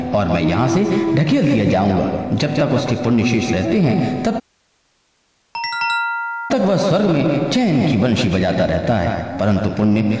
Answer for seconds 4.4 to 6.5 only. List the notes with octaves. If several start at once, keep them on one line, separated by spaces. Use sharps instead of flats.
A#5
B6
F6
A#5
F6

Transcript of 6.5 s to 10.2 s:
तक वह स्वर्ग में चैन की वंशी बजाता रहता है। परंतु पुण्य